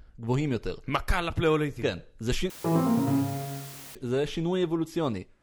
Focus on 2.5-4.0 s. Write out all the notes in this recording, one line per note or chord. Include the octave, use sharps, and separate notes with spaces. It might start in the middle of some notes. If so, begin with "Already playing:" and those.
E3
C4
A#3
C#3
C#3